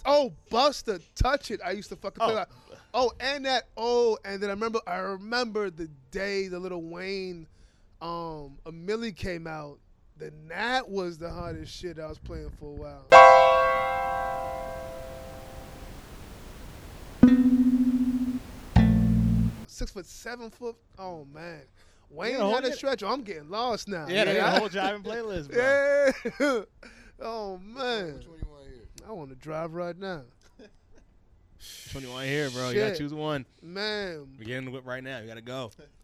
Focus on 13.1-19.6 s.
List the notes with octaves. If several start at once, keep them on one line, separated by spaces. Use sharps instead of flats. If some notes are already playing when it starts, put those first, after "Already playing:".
C5 E5 F5 G5 B5 C#6
B3 C4
A#1 A3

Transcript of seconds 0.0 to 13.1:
Oh, Busta, touch it. I used to fucking Oh. that. Oh, and that. Oh, and then I remember. I remember the day the Lil Wayne, um, a Milli came out. Then that was the hardest shit I was playing for a while.